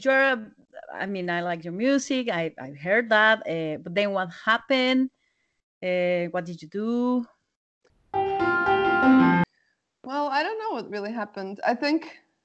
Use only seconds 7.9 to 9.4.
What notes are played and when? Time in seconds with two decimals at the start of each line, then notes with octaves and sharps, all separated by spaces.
8.14 G4
8.40 F4
8.66 G4
8.85 F4
9.02 C4
9.20 F3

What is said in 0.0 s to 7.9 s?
you're, a, I mean, I like your music. I I heard that. Uh, but then what happened? Uh, what did you do?